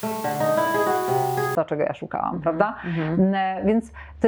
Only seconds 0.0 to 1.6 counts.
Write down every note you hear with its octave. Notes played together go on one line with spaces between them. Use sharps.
A3
D3
D#4
E4
G#4
F#4
C3
G#4